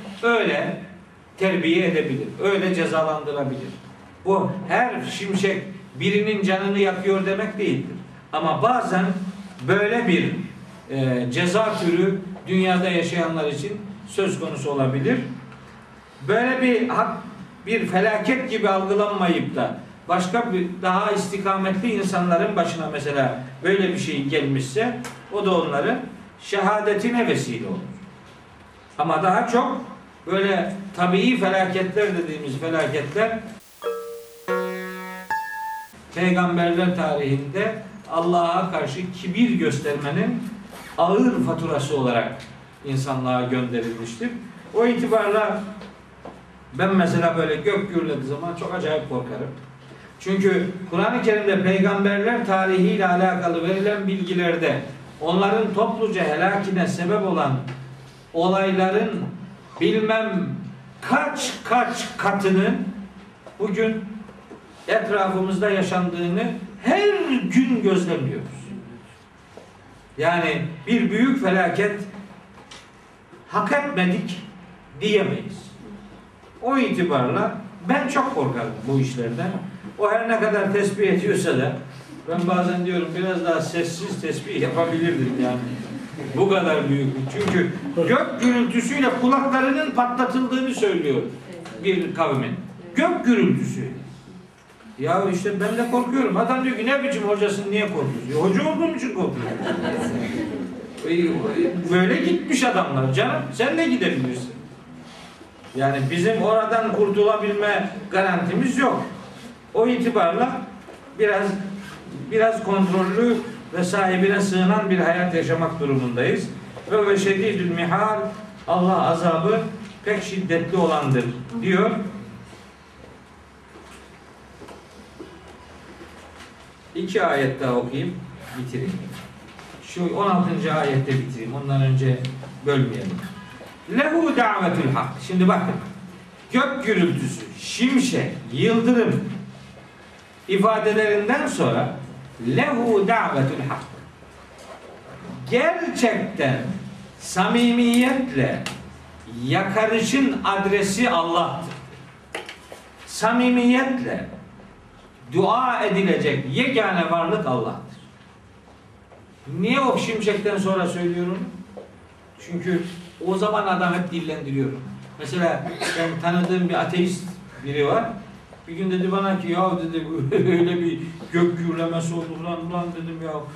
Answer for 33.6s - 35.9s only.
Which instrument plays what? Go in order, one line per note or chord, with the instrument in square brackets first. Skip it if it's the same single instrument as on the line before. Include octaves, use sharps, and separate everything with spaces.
[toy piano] A#4 D5 D6
[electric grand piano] F#3 [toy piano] B4 C#6
[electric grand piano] A5 G#6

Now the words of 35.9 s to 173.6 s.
peygamberler tarihinde Allah'a karşı kibir göstermenin ağır faturası olarak insanlığa gönderilmiştir. O itibarla ben mesela böyle gök gürlediği zaman çok acayip korkarım. Çünkü Kur'an-ı Kerim'de peygamberler tarihiyle alakalı verilen bilgilerde onların topluca helakine sebep olan olayların bilmem kaç kaç katının bugün etrafımızda yaşandığını her gün gözlemliyoruz. Yani bir büyük felaket hak etmedik diyemeyiz. O itibarla ben çok korkarım bu işlerden. O her ne kadar tesbih ediyorsa da ben bazen diyorum biraz daha sessiz tesbih yapabilirdim yani. Bu kadar büyük. Çünkü gök gürültüsüyle kulaklarının patlatıldığını söylüyor bir kavmin. Gök gürültüsü. Ya işte ben de korkuyorum. Adam diyor ki ne biçim hocasın niye korkuyorsun? Ya Hoca olduğum için korkuyorum. Böyle gitmiş adamlar canım. Sen de gidebilirsin. Yani bizim oradan kurtulabilme garantimiz yok. O itibarla biraz biraz kontrollü ve sahibine sığınan bir hayat yaşamak durumundayız. Ve ve şedidül mihal Allah azabı pek şiddetli olandır diyor. İki ayet daha okuyayım, bitireyim. Şu 16. ayette bitireyim. Ondan önce bölmeyelim. Lehu davetül hak. Şimdi bakın. Gök gürültüsü, şimşek, yıldırım ifadelerinden sonra lehu davetül hak. Gerçekten samimiyetle yakarışın adresi Allah'tır. Samimiyetle dua edilecek yegane varlık Allah'tır. Niye o şimşekten sonra söylüyorum? Çünkü o zaman adam hep dillendiriyorum. Mesela ben tanıdığım bir ateist biri var. Bir gün dedi bana ki ya dedi öyle bir gök gürlemesi oldu ulan ulan dedim ya